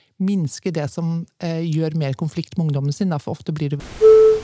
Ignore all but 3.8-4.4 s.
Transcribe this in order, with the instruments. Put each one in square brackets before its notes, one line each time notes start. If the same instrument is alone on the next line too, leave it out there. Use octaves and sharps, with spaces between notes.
[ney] A4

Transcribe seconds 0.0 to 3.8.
minske det som uh, gjør mer konflikt med ungdommen sin, da, for ofte blir det